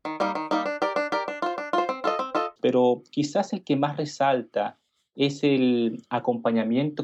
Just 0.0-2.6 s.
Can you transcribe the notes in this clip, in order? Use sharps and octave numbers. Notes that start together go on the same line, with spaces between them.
D#3
G3 A#3 D#4
D#3
G3 A#3 D#4
D4
G4 A#4 D5
D4
G4 A#4 D5
D4
F4 C5
D4
F4 C5
C4
F4 A4 D#5
C4
F4 A4 D#5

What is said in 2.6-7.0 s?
pero quizás el que más resalta es el acompañamiento